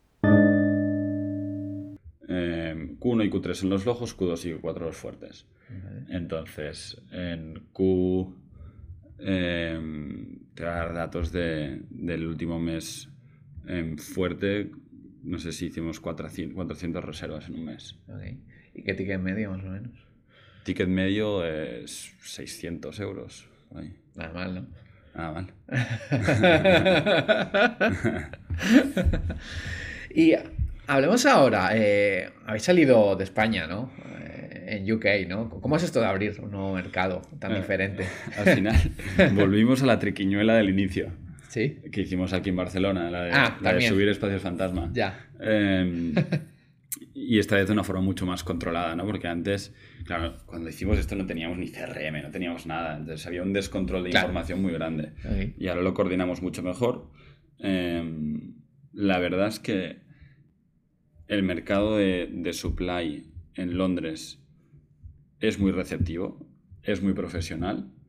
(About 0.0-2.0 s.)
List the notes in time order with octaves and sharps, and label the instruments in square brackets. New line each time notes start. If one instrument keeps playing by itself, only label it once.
[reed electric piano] G#2 D4 D#5 A6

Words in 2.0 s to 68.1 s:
em, Q1 y Q3 en los flojos, Q2 y Q4 los fuertes. Entonces, en Q eh, te dar datos de, del último mes em, fuerte. no sé si hicimos 400, 400 reservas en un mes. ¿Y qué ticket medio más o menos? Ticket medio es 600 euros. ahí. Nada mal, ¿no? Ah, vale. Y hablemos ahora, eh, habéis salido de España, ¿no? Eh, en UK, ¿no? ¿Cómo es esto de abrir un nuevo mercado tan diferente? Al final volvimos a la triquiñuela del inicio ¿Sí? que hicimos aquí en Barcelona, la de, Ah, la de subir espacios fantasma. Ya. Eh, y esta vez de una forma mucho más controlada, ¿no? Porque antes, claro, cuando hicimos esto no teníamos ni CRM, no teníamos nada. Entonces había un descontrol de Claro. información muy grande. Y ahora lo coordinamos mucho mejor. Eh, la verdad es que el mercado de, de supply en Londres es muy receptivo, es muy profesional